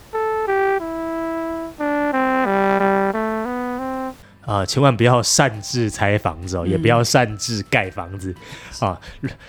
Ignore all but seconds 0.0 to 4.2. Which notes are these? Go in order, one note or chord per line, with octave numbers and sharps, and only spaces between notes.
A4
G4
E4
D4
C4
G3
G3
A3
B3
C4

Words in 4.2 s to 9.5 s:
啊、千万不要擅自拆房子哦，也不要擅自盖房子啊！如